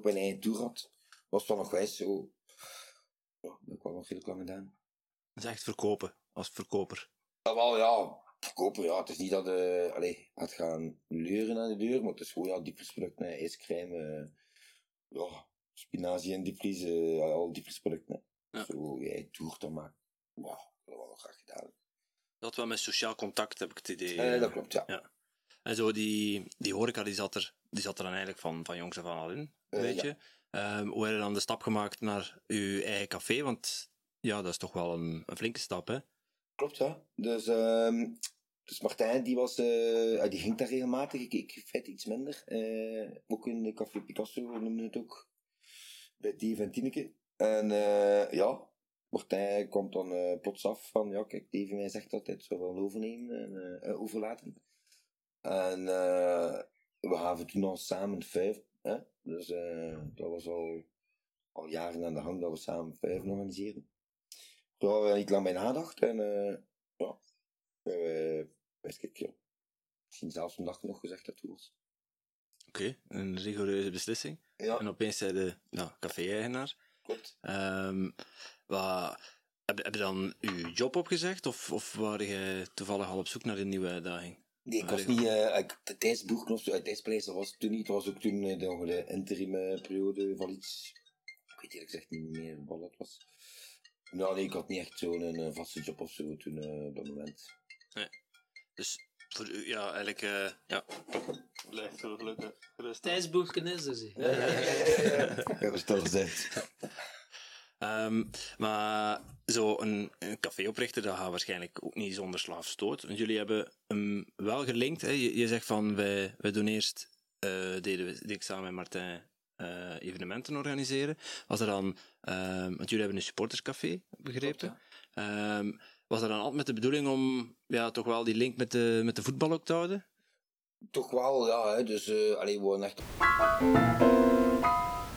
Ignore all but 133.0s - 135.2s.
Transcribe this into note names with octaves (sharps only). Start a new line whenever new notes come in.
C6 C#6 E6 F6 G#6 B6
E5 C#6 D#6 F#6
C4 A4
B1 A#2 E3 F5 E6 A6
B3 C4 E4 F4 A#4 C5
F5 B5 D#6 C7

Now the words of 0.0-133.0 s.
mijn eigen toerad. Was wel nog wijs zo. Ja, dat ik wel nog heel lang gedaan. Dat is echt verkopen, als verkoper. Ja, wel ja, verkopen, ja. Het is niet dat uh, gaat gaan leuren aan de deur, maar het is gewoon ja, diepvriesproducten, ijscrème, ja, spinazie en diepvries, ja, al diepvriesproducten. Ja. Zo, jij toert dan maar. Wauw, dat wel graag gedaan. Dat wel met sociaal contact, heb ik het idee. Uh, dat klopt, ja. ja. En zo, die, die horeca die zat, er, die zat er dan eigenlijk van, van jongs af aan al in, Eh, weet ja. je. Ehm, hoe heb je dan de stap gemaakt naar je eigen café? Want ja, dat is toch wel een, een flinke stap, hè? Klopt, ja. Dus, ehm, dus Martijn, die, was, eh, ah, die ging daar regelmatig. Ik, ik vet iets minder. Eh, ook in de Café Picasso noemde het ook. Bij Dave en Tineke. En eh, ja, Martijn komt dan plots af van, ja kijk, Dave mij zegt altijd, zo wel overnemen en overlaten. En we gaven toen al samen vijf. Hè? Dus dat was al, al jaren aan de gang dat we samen vijf organiseren. Daar hebben we niet lang bij nadacht en ja, uh, weet ik, ja. Misschien zelfs een dag nog gezegd dat het was. Oké, een rigoureuze beslissing. Ja, En opeens zei de ja, café-eigenaar. klopt. Ehm, wat, heb, heb je dan je job opgezegd? Of, of waren je toevallig al op zoek naar een nieuwe uitdaging? Nee, ik was niet, eh ik, of zo, uit tijdspaleis, dat was toen niet, het was ook toen eh, de, de interim eh, periode van iets, ik weet eerlijk gezegd niet meer wat dat was. Nou nee, ik had niet echt zo'n een, vaste job of zo toen, eh, op dat moment. Dus voor u, ja, eigenlijk, eh ja. Blijf zo gelukkig. Tijdsboeken is dus. hè. Ja, we stel gezegd. Ehm, maar zo een, een café oprichten, dat gaat waarschijnlijk ook niet zonder slaafstoot. Want jullie hebben hem wel gelinkt. Hè? Je, je zegt van, wij, wij doen eerst, eh, deden we, deed ik samen met Martijn eh, evenementen organiseren. Was er dan, ehm, want jullie hebben een supporterscafé, begrepen. Ehm, was er dan altijd met de bedoeling om ja, toch wel die link met de, met de voetbal ook te houden? Toch wel, ja. Hè. Dus allee, we waren echt